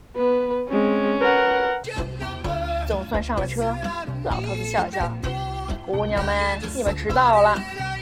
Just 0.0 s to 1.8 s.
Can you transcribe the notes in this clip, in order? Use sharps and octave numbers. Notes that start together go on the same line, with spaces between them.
B3 B4
G#3 C4 C#4
A#4 B4 F#5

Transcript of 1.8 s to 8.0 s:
总算上了车，老头子笑笑：“姑娘们，你们迟到了。